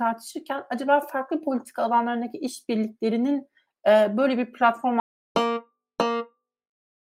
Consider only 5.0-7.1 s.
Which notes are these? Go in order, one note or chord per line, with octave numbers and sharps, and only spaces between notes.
A#3
A#3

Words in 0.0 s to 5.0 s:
tartışırken acaba farklı politika alanlarındaki işbirliklerinin e, böyle bir platform